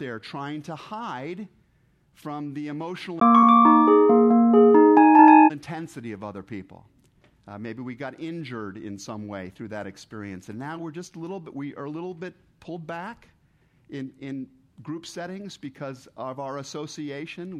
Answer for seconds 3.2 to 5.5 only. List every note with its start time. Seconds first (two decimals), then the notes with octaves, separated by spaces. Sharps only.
3.21 A#3 D6
3.35 C#6
3.43 A#3
3.49 D6
3.65 D#4
3.88 G#4
4.09 A#3
4.31 A#3
4.53 G#4
4.74 D#4
4.97 D#4 G#5
5.15 D#4 A5
5.28 G#5